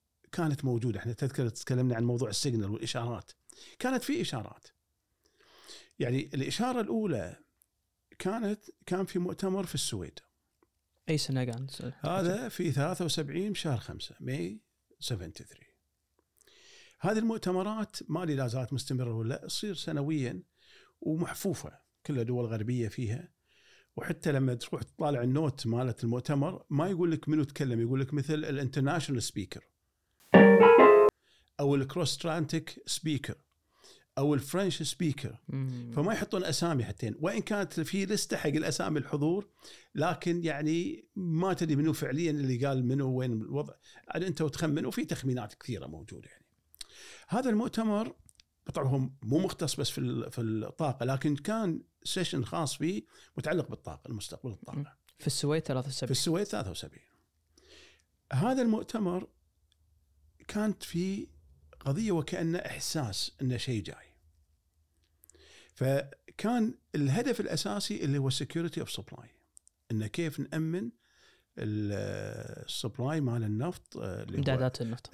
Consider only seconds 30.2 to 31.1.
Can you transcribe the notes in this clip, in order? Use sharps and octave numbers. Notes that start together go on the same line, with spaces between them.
G3 G4 A#4 C#5 D5
A4 A#4 G#5 B5
F4 G#4 A4 C5 D#5 E5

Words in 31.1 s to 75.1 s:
أو ال cross-Atlantic speaker أو ال French speaker فما يحطون أسامي حتى وإن كانت في لسته حق الأسامي الحضور لكن يعني ما تدري منو فعليا اللي قال منو وين الوضع. عاد أنت وتخمن وفي تخمينات كثيرة موجودة يعني. هذا المؤتمر طبعا هو مو مختص بس في في الطاقة لكن كان session خاص فيه متعلق بالطاقة المستقبل الطاقة. في السويد 73 في السويد 73 هذا المؤتمر كانت في قضية وكانه إحساس انه شيء جاي. فكان الهدف الأساسي اللي هو security of supply انه كيف نأمن ال supply مال النفط إمدادات النفط.